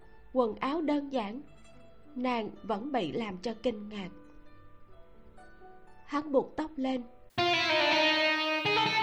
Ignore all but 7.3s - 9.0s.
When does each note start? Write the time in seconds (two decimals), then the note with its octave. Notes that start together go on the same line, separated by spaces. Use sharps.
7.39 F4
7.54 E4
7.70 D#4
7.81 D4
7.92 D#4
8.65 G#4
8.76 A4
8.86 A4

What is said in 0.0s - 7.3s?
quần áo đơn giản, nàng vẫn bị làm cho kinh ngạc. Hắn buộc tóc lên,